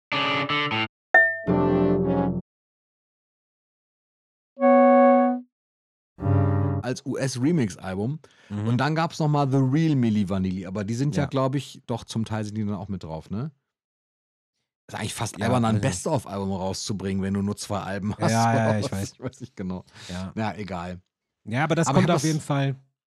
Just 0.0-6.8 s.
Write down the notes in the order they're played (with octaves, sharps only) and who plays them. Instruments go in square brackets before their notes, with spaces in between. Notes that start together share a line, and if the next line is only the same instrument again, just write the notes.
[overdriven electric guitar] C#3 D4
D3
A2
[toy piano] E5
[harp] F1 F#3 G4 [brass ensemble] A3 C4 D4
[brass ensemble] G#2 C#4
[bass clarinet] B3 [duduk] C#5
[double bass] G2 C#3